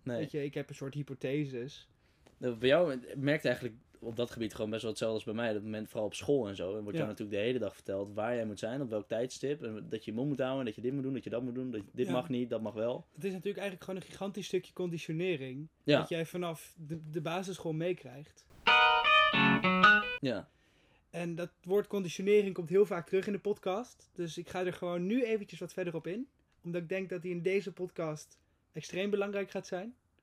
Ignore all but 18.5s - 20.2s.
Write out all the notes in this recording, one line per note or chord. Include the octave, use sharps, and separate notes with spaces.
A#4 B4 D#5 F#5
D5 D#5
C#3 F#3 A3 D4
F#3
G#3 D#6 F#6
B4